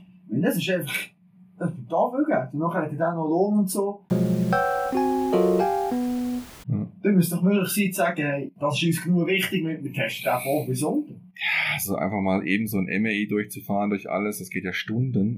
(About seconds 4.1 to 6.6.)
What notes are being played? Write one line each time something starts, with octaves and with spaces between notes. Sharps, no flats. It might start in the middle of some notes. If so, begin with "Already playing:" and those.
B2 F3 F#3 G#3
B4 C#5 F#5 G5 E6 G6
C4 F#4 G#5
F#3 F4 F#4 A4 A#4 D#5
G4 F5 G5 G#5
B3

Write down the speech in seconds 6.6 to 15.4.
Ja. Dann müsste doch möglich sein, zu sagen, hey, das ist uns genug wichtig, wir, wir testen den voll bis unten. Ja, also einfach mal eben so ein MRI durchzufahren durch alles, das geht ja Stunden